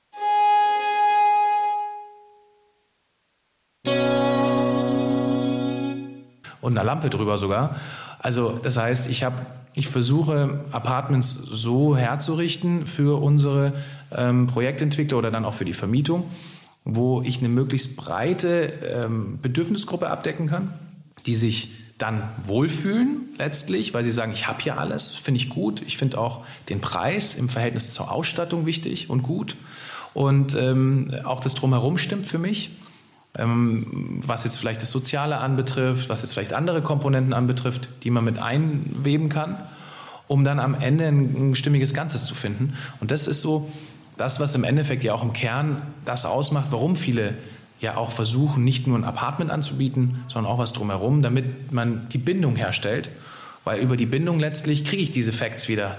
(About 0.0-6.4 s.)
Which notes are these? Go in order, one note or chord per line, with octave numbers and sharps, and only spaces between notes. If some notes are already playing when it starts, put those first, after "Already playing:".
G#4 G#5
B2 C#4